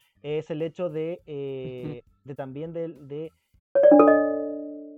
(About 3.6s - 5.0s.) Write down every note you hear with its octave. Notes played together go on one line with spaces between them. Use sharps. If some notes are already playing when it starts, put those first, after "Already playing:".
C#5
D5
D4
A4
D#5